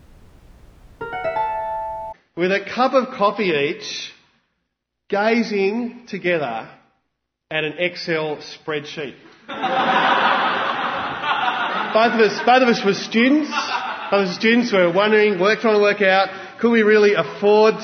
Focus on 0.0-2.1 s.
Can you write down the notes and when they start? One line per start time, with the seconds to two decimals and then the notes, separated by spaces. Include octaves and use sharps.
1.01 A#4
1.12 F#5
1.24 E5
1.36 A5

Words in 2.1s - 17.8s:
with a cup of coffee each, gazing together at an Excel spreadsheet. both of us, both of us were students. Both of us students were wondering, we're trying to work out, could we really afford